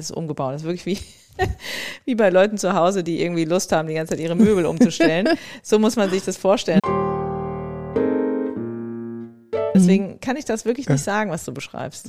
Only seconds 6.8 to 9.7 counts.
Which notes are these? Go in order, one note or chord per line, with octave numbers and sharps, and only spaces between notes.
D#1 G4 C#5 C6
A3 C4 D#4 G#4 A#4
A#2
A4 D5 E5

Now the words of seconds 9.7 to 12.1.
Mhm. Deswegen kann ich das wirklich nicht sagen, was du beschreibst.